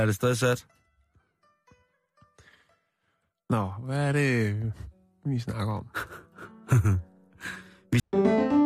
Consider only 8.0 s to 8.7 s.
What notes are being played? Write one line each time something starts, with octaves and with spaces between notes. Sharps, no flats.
G3
A3
C4
D4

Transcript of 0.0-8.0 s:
er det stadig sat? Nå, hvad er det, vi snakker om? Vi